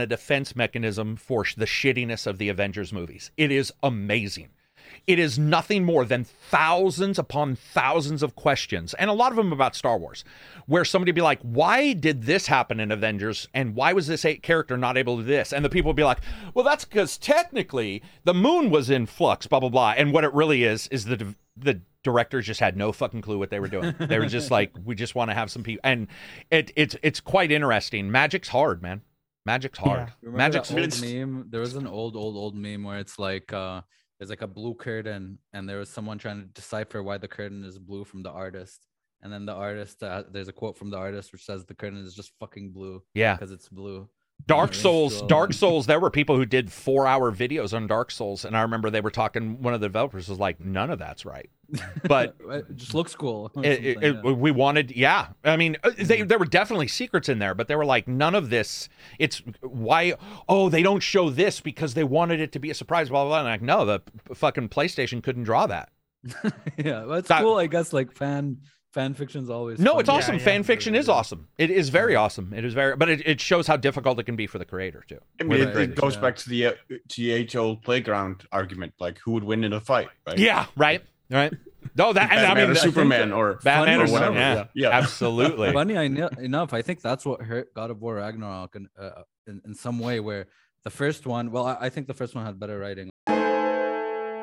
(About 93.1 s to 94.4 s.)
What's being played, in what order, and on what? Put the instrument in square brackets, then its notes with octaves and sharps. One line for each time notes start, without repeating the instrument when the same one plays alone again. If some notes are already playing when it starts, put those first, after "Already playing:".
[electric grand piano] A3 G#5 [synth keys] D#4 B4 C5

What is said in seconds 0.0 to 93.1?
a defense mechanism for the shittiness of the Avengers movies. It is amazing. It is nothing more than thousands upon thousands of questions, and a lot of them about Star Wars, where somebody be like, "Why did this happen in Avengers? And why was this eight character not able to do this?" And the people would be like, "Well, that's because technically the moon was in flux, blah blah blah." And what it really is is the the directors just had no fucking clue what they were doing. They were just like, "We just want to have some people," and it it's it's quite interesting. Magic's hard, man. Magic's hard. Remember Magic's that old meme? There was an old, old, old meme where it's like uh there's like a blue curtain and there was someone trying to decipher why the curtain is blue from the artist. And then the artist, uh, there's a quote from the artist which says the curtain is just fucking blue yeah. because it's blue. Dark Yeah, Souls, so- Dark Souls, there were people who did four hour videos on Dark Souls. And I remember they were talking, one of the developers was like, none of that's right. But it just looks cool. it, it, it- we wanted, yeah. I mean, uh, they, there were definitely secrets in there, but they were like, none of this. It's why, oh, they don't show this because they wanted it to be a surprise, blah, blah, blah. Like, no, the fucking PlayStation couldn't draw that. yeah. that's That- cool. I guess like fan fan fiction's always No, fun. it's awesome. yeah, Fan yeah. fiction is awesome. It is very awesome. It is very, but it, it shows how difficult it can be for the creator, too. I mean, it, the it goes yeah. back to the uh, to the age old playground argument, like who would win in a fight, right? Yeah, right. Right. No, that, and I mean, or Superman that- or Batman Funny or or whatever. whatever. Yeah, Yeah, yeah. absolutely. Funny eno- enough, I think that's what hurt God of War Ragnarok in, uh, in, in some way, where the first one, well, I, I think the first one had better writing